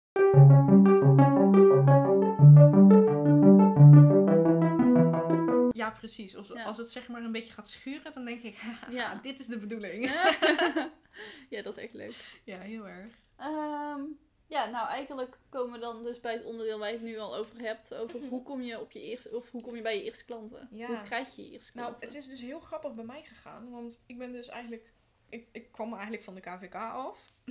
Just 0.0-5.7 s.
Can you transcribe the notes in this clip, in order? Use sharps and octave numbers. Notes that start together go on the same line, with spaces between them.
G4
C#3
C#4
G3
G4
C#3
C#4
G3
G4
C#3
C#4
G3
A4
D3
D4
G3
A4
D3
D4
G3
A4
D3
D4
G3
E3
E3
E4
B3
E3
E3
E4
B3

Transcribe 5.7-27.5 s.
ja, precies. Of Ja. als het zeg maar een beetje gaat schuren, dan denk ik, Ja. dit is de bedoeling. ja, dat is echt leuk. ja, heel erg. Ehm, ja, nou eigenlijk komen we dan dus bij het onderdeel waar je het nu al over hebt. Over hoe kom je op je eerste, of hoe kom je bij je eerste klanten? Ja. Hoe krijg je je eerste Nou, klanten? het is dus heel grappig bij mij gegaan. Want ik ben dus eigenlijk... Ik, ik kwam eigenlijk van de KVK af.